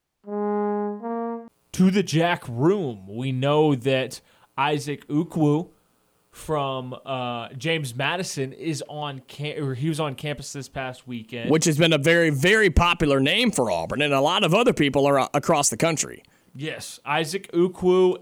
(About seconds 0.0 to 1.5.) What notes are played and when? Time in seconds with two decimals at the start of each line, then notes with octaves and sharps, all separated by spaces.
0.26 G#3
1.01 A#3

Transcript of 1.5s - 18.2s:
to the Jack room. We know that Isaac Ukwu from uh, James Madison is on cam- or he was on campus this past weekend. which has been a very, very popular name for Auburn, and a lot of other people are uh, across the country. yes, Isaac Ukwu